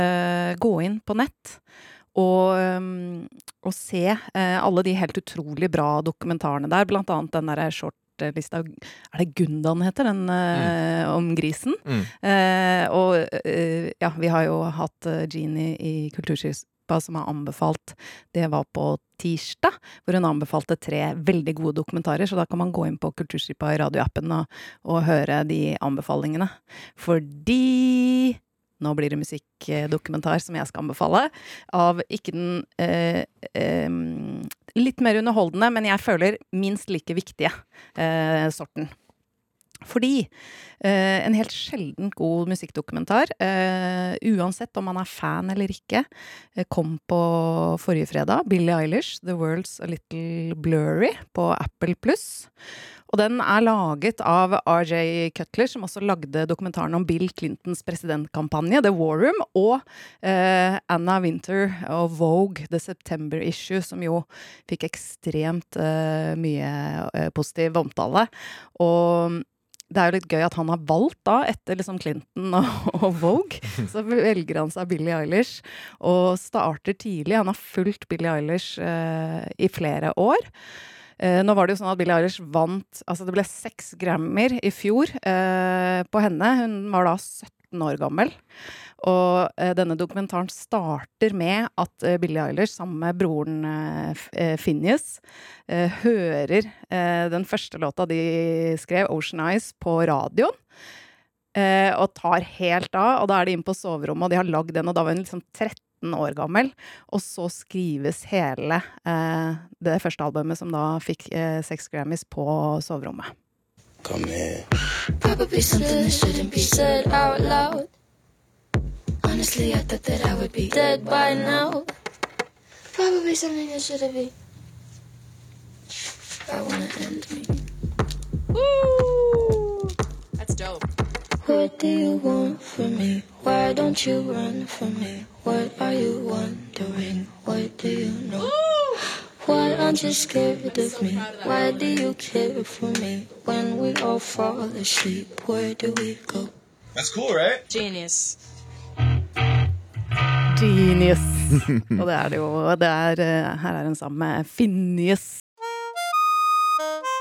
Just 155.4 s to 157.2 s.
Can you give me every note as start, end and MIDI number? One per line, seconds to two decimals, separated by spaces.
155.60 155.89 70
155.95 156.11 77
156.13 156.76 87
156.79 156.97 63
157.03 157.18 72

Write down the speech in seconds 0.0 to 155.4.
gå inn på nett og, og se eh, alle de helt utrolig bra dokumentarene der, blant annet den derre shortlista Er det Gundan heter, den eh, om grisen? Mm. Uh, og uh, ja, vi har jo hatt uh, Jeannie i Kulturskipa som har anbefalt Det var på tirsdag, hvor hun anbefalte tre veldig gode dokumentarer. Så da kan man gå inn på Kulturskipa i radioappen og, og høre de anbefalingene. Fordi nå blir det musikkdokumentar som jeg skal anbefale. Av ikke den eh, eh, litt mer underholdende, men jeg føler minst like viktige eh, sorten. Fordi eh, en helt sjelden god musikkdokumentar, eh, uansett om man er fan eller ikke, eh, kom på forrige fredag. Billie Eilish, 'The World's A Little Blurry' på Apple Pluss. Og den er laget av RJ Cutler, som også lagde dokumentaren om Bill Clintons presidentkampanje, The War Room, og eh, Anna Winter og Vogue, The September Issue, som jo fikk ekstremt eh, mye eh, positiv omtale. Og det er jo litt gøy at han har valgt, da, etter liksom Clinton og, og Vogue, så velger han seg Billie Eilish, og starter tidlig. Han har fulgt Billie Eilish eh, i flere år. Eh, nå var det jo sånn at Billie Eilish vant Altså, det ble seks Grammyer i fjor eh, på henne. Hun var da 17 år gammel. Og eh, denne dokumentaren starter med at eh, Billie Eilish sammen med broren eh, Phineas eh, hører den første låta de skrev, 'Ocean Eyes', på radioen. Og tar helt av, og da er de inne på soverommet, og de har lagd den, og da var hun liksom 13 år gammel. Og så skrives hele eh, det første albumet, som da fikk eh, seks Grammys, på soverommet. Come here. Probably something that shouldn't be said out loud. Honestly, I thought that I would be dead by now. Probably something that shouldn't be. I wanna end me. That's dope. What do you want from me? Why don't you run from me? What are you wondering? What do you know? Why aren't you scared of me? Why do you care for me? When we all fall asleep, where do we go? That's cool, right? Genius. Genius! Og det er det jo. Det er, eh, her er hun sammen med Phineas.